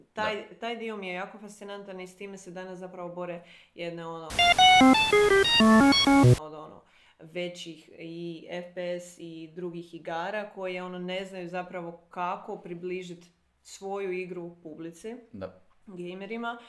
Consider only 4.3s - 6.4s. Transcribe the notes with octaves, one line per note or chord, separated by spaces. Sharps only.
F5
F#5
C4
A5
G#4
G4
A#5
A3
C#4
C#6
C#4
B2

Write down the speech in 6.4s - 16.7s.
od ono većih i FPS i drugih igara koje ono ne znaju zapravo kako približiti svoju igru publici, Da. gamerima,